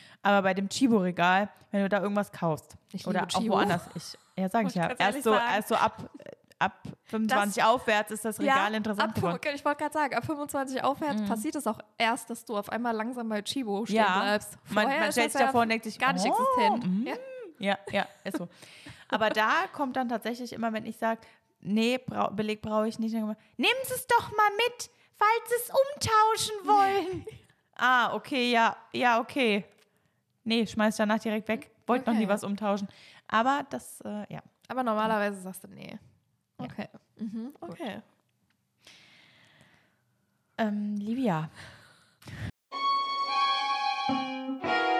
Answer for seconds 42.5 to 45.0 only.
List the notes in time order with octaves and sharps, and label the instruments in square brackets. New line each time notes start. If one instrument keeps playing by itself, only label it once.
[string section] C#6
[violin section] G5 G#5
[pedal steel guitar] C4
[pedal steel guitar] E4 B4 F5 [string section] F#4 [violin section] G#4 A#4